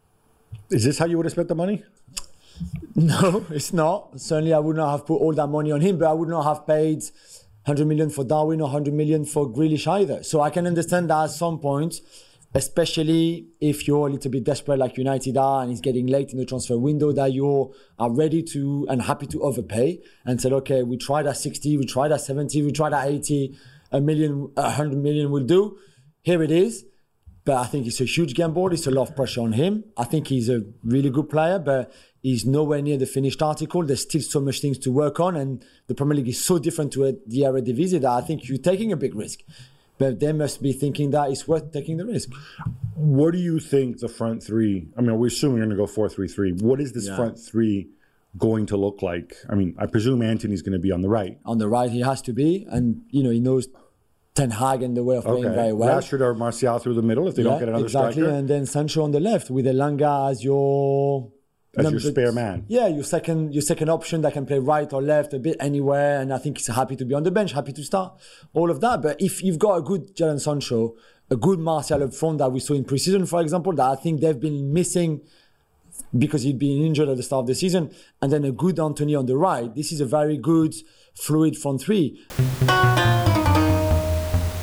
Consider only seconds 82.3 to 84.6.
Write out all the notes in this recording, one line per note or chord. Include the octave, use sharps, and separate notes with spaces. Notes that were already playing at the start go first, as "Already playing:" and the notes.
C3
C3
F#3 F#4
B2
F3 F4
A#2
G#2 E4
D#4
F#2 D4
D#3 D#4
F#2
E2
F2
E2
F2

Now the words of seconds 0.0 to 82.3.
Is this how you would have spent the money? No, it's not. Certainly, I would not have put all that money on him, but I would not have paid 100 million for Darwin or 100 million for Grealish either. So I can understand that at some point, especially if you're a little bit desperate like United are and it's getting late in the transfer window, that you are ready to and happy to overpay and said, okay, we tried at 60, we tried at 70, we tried at 80, a million, 100 million will do. Here it is. But I think it's a huge gamble. It's a lot of pressure on him. I think he's a really good player, but he's nowhere near the finished article. There's still so much things to work on, and the Premier League is so different to a, the Eredivisie that I think you're taking a big risk. But they must be thinking that it's worth taking the risk. What do you think the front three? I mean, we're assuming you're going to go four three three. What is this Yeah. front three going to look like? I mean, I presume Antony's going to be on the right. On the right, he has to be, and you know he knows Ten Hag and the way of playing Okay, very well. Rashford or Martial through the middle if they don't get another exactly, striker and then Sancho on the left with Elanga as your as your spare man. Yeah, your second your second option that can play right or left a bit anywhere, and I think he's happy to be on the bench, happy to start, all of that. But if you've got a good Jadon Sancho, a good Martial up front that we saw in preseason, for example, that I think they've been missing because he'd been injured at the start of the season, and then a good Antony on the right. This is a very good fluid front three.